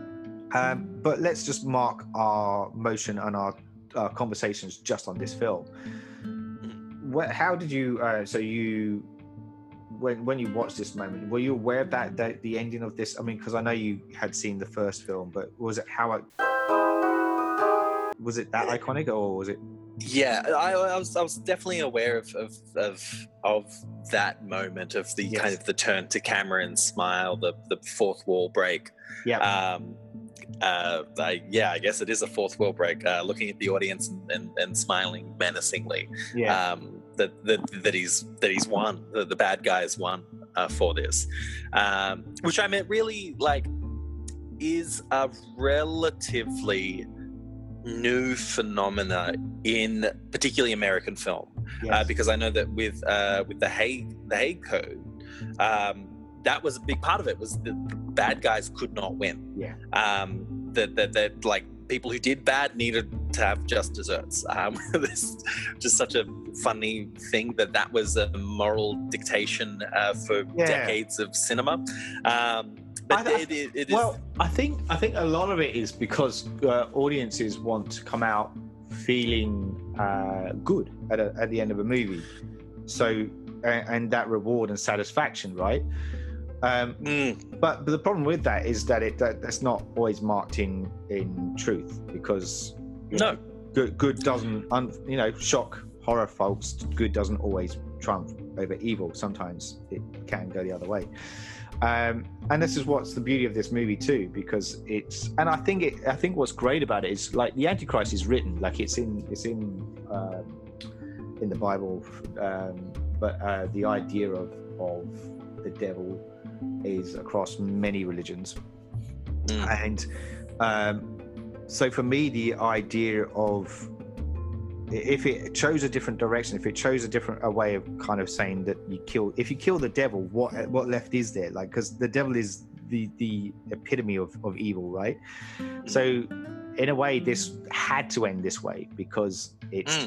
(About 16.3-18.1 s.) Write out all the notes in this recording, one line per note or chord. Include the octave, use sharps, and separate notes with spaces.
C5 E5 G5
G#3 E4 C5 D#6
F#4
D#6
G#3 G4 G#4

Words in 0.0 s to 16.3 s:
Um, but let's just mark our motion and our, our conversations just on this film what, how did you? Uh, so you, when when you watched this moment, were you aware of that, that the ending of this? I mean, because I know you had seen the first film, but was it how